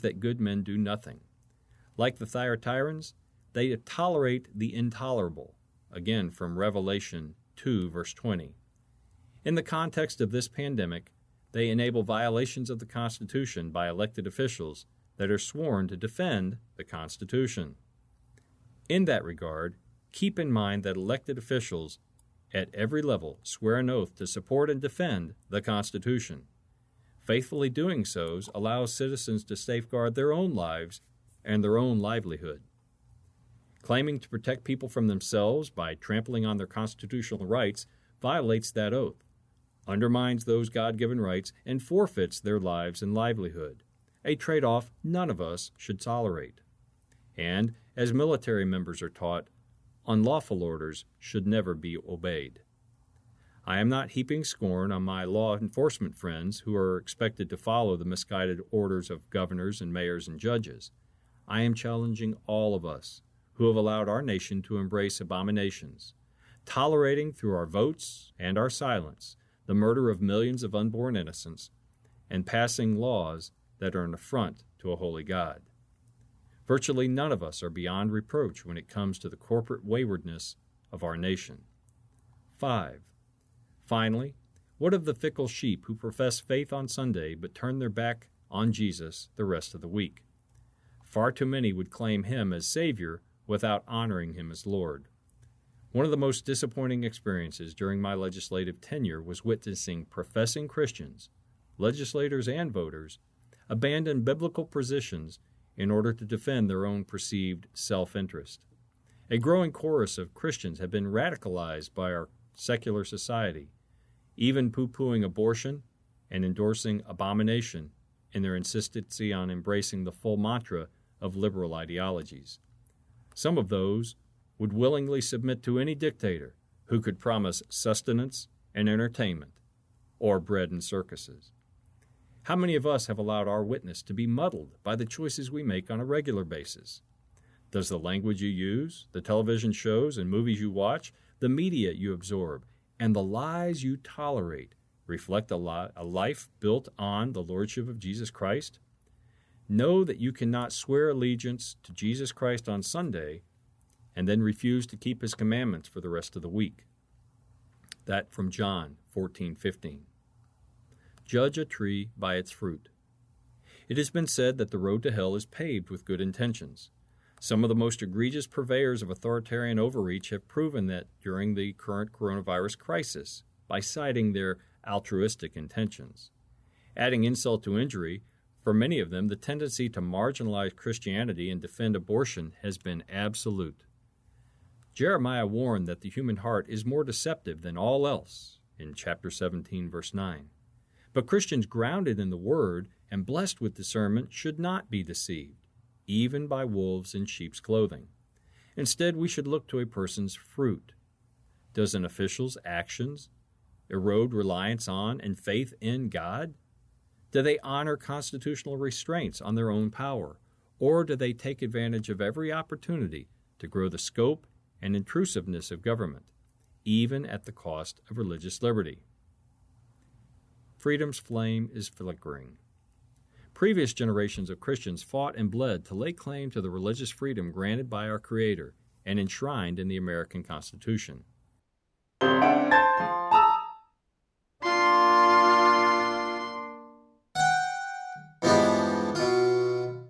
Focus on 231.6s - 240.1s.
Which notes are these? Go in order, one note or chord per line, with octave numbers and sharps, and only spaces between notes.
D#1 C3 G3 C5 G7
C#2 C4 D4 E5 F#5 D7
C5 A5 G#6 A6
F3 C6
A5 A#5 D#6 E6
A#3 D4 F4 C6
F#5 G5
E2 G2 F3 G#3 B3 D4
B2 F4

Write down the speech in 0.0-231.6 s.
that good men do nothing. Like the Thyatirans, they tolerate the intolerable, again from Revelation 2, verse 20. In the context of this pandemic, they enable violations of the Constitution by elected officials that are sworn to defend the Constitution. In that regard, keep in mind that elected officials at every level swear an oath to support and defend the Constitution. Faithfully doing so allows citizens to safeguard their own lives and their own livelihood. Claiming to protect people from themselves by trampling on their constitutional rights violates that oath, undermines those God given rights, and forfeits their lives and livelihood, a trade off none of us should tolerate. And, as military members are taught, unlawful orders should never be obeyed. I am not heaping scorn on my law enforcement friends who are expected to follow the misguided orders of governors and mayors and judges. I am challenging all of us who have allowed our nation to embrace abominations, tolerating through our votes and our silence the murder of millions of unborn innocents, and passing laws that are an affront to a holy God. Virtually none of us are beyond reproach when it comes to the corporate waywardness of our nation. 5. Finally, what of the fickle sheep who profess faith on Sunday but turn their back on Jesus the rest of the week? Far too many would claim him as Savior without honoring him as Lord. One of the most disappointing experiences during my legislative tenure was witnessing professing Christians, legislators and voters, abandon biblical positions in order to defend their own perceived self interest. A growing chorus of Christians have been radicalized by our secular society, even poo pooing abortion and endorsing abomination in their insistency on embracing the full mantra of liberal ideologies. Some of those would willingly submit to any dictator who could promise sustenance and entertainment, or bread and circuses. How many of us have allowed our witness to be muddled by the choices we make on a regular basis? Does the language you use, the television shows and movies you watch, the media you absorb, and the lies you tolerate reflect a, li- a life built on the Lordship of Jesus Christ? Know that you cannot swear allegiance to Jesus Christ on Sunday and then refuse to keep his commandments for the rest of the week. That from John 14:15. Judge a tree by its fruit. It has been said that the road to hell is paved with good intentions. Some of the most egregious purveyors of authoritarian overreach have proven that during the current coronavirus crisis by citing their altruistic intentions. Adding insult to injury, for many of them, the tendency to marginalize Christianity and defend abortion has been absolute. Jeremiah warned that the human heart is more deceptive than all else in chapter 17, verse 9. But Christians grounded in the Word and blessed with discernment should not be deceived, even by wolves in sheep's clothing. Instead, we should look to a person's fruit. Does an official's actions erode reliance on and faith in God? Do they honor constitutional restraints on their own power? Or do they take advantage of every opportunity to grow the scope and intrusiveness of government, even at the cost of religious liberty? Freedom's flame is flickering. Previous generations of Christians fought and bled to lay claim to the religious freedom granted by our Creator and enshrined in the American Constitution.